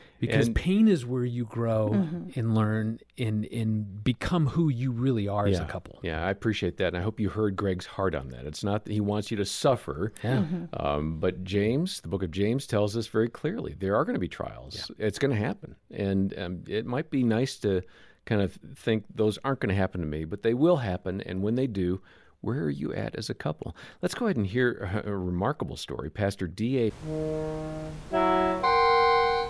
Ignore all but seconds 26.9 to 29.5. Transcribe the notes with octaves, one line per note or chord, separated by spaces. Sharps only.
D#3
F#3 E4
A#4 F#5 G5 C6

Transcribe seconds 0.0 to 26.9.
because and, pain is where you grow mm-hmm. and learn and and become who you really are yeah, as a couple. Yeah, I appreciate that, and I hope you heard Greg's heart on that. It's not that he wants you to suffer, yeah. Mm-hmm. Um, but James, the book of James, tells us very clearly there are going to be trials. Yeah. It's going to happen, and um, it might be nice to kind of think those aren't going to happen to me, but they will happen, and when they do. Where are you at as a couple? Let's go ahead and hear a, a remarkable story. Pastor D.A.